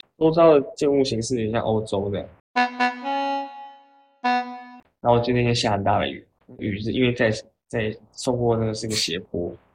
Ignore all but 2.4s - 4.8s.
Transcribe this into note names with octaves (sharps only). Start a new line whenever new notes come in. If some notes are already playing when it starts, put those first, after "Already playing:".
B3
B3
C#4
B3